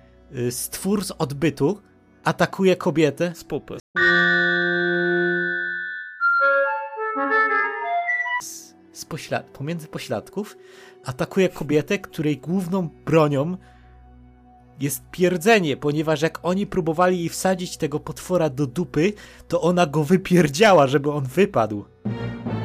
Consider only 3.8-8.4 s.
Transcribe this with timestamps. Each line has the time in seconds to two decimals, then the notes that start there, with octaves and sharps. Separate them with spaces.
3.96 F3 D6 F#6 G6 A6 A#6
6.20 F6
6.40 C#5
6.66 A5
6.96 A4
7.15 C#4
7.29 A4
7.49 G#4
7.63 A#5
7.83 F5
8.07 B6
8.25 B5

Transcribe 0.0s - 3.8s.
Y, Stwór z odbytu atakuje kobietę Z pupy.